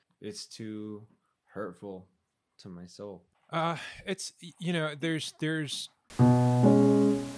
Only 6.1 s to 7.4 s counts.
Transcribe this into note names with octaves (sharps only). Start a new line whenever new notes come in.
B2
G#3 C#4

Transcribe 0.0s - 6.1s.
It's too hurtful to my soul. Uh, it's you know there's there's